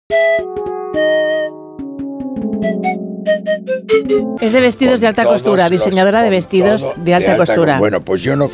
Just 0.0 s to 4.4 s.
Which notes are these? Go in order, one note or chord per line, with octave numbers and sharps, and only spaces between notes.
G#4 E5
F#4
G#4
F#4
D#4 D#5
C#4
C#4
C4
A3
G#3
G#3
F#3 E5
F#5
D#5
D#5
C5
A4
C#4
C4 G#4
A3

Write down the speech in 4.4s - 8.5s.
Es de vestidos de alta costura, los- diseñadora de vestidos de alta costura. Bueno, pues yo no Sí.